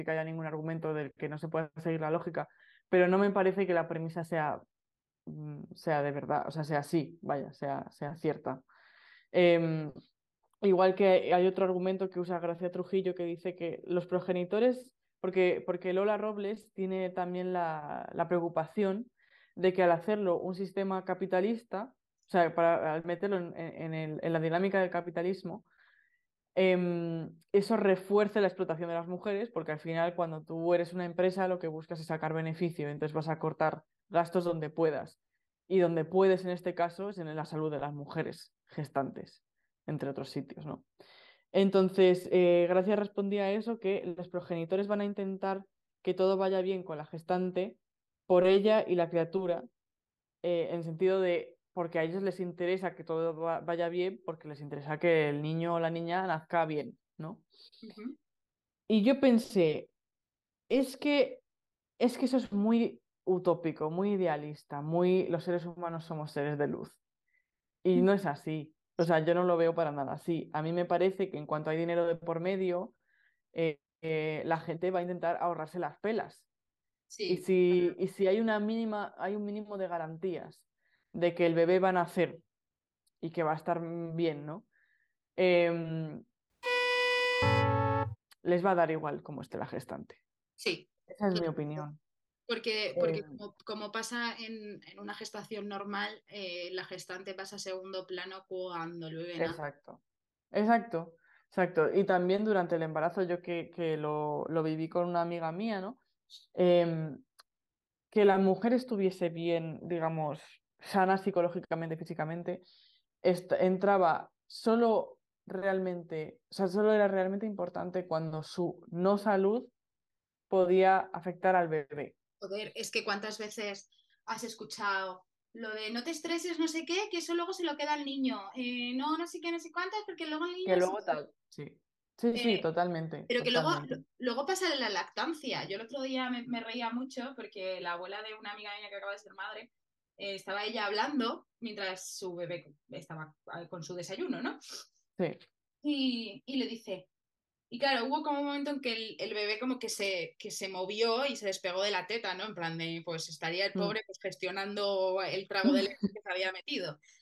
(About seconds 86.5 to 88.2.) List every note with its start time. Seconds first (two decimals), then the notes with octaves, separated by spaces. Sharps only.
86.65 B4
87.42 G2 A#2 C#4 A4